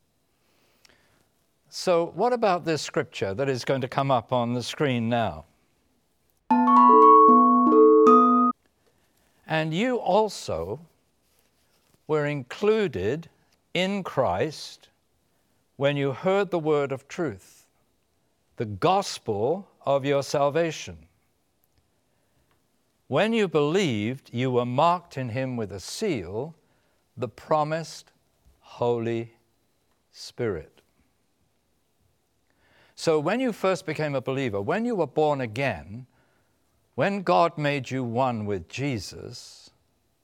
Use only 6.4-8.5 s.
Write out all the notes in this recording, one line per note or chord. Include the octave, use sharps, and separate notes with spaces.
B3 A5
C#6
B5
D#4 A4
C#6
B3
D#4
A4
B3 D#6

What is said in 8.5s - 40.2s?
And you also were included in Christ when you heard the word of truth, the gospel of your salvation. When you believed, you were marked in him with a seal, the promised Holy Spirit. So, when you first became a believer, when you were born again, when God made you one with Jesus,